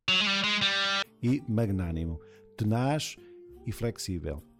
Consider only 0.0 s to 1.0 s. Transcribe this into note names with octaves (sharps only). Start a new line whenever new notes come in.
F#3
G#3
G3
G#3
G3